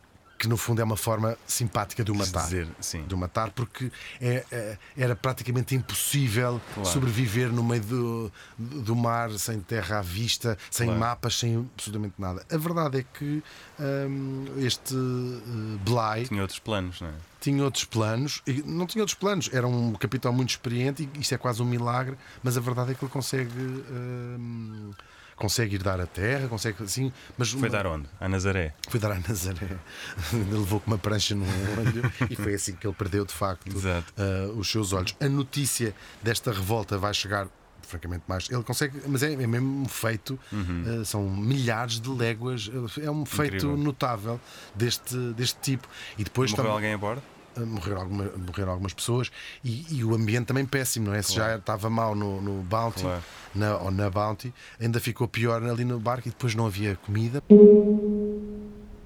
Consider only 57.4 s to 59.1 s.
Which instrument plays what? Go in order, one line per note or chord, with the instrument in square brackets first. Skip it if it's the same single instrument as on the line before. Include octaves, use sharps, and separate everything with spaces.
[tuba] G#3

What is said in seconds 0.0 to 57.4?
que no fundo é uma forma simpática de o matar. dizer, sim. De o matar, porque é, é- era praticamente impossível Claro. sobreviver no meio do, do mar, sem terra à vista, sem Claro. mapas, sem absolutamente nada. A verdade é que hum, este uh, Bly Tinha outros planos, não é? tinha outros planos, não tinha outros planos, era um capitão muito experiente e isto é quase um milagre, mas a verdade é que ele consegue hum, consegue ir dar a terra, consegue assim, mas Foi uma- dar onde? A Nazaré. foi dar a Nazaré. Ele levou com uma prancha no olho e foi assim que ele perdeu de facto ah, os seus olhos. A notícia desta revolta vai chegar. Francamente, mais. Ele consegue, mas é, é mesmo um feito. ah, são milhares de léguas. É um feito Incrível. notável deste, deste tipo. E depois Morreu também- alguém a bordo? Morreram, alguma, morreram algumas pessoas e, e o ambiente também péssimo, não é? Se já estava mal no, no Bounty Claro. na, ou na Bounty, ainda ficou pior ali no barco e depois não havia comida,